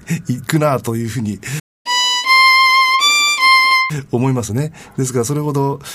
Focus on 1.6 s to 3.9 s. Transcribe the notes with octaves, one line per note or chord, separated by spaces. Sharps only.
B5
C6
D6
C6